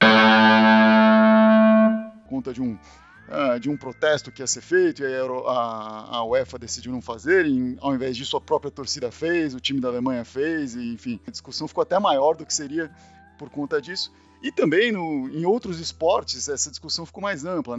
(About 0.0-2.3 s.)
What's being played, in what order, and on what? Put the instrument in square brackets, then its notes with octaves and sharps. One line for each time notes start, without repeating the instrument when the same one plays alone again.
[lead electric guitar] A3 C#5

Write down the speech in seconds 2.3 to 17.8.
conta de um, uh, de um protesto que ia ser feito, e a, Euro, a, a UEFA decidiu não fazer, e ao invés disso a própria torcida fez, o time da Alemanha fez, e, enfim, a discussão ficou até maior do que seria por conta disso. E também no, em outros esportes essa discussão ficou mais ampla.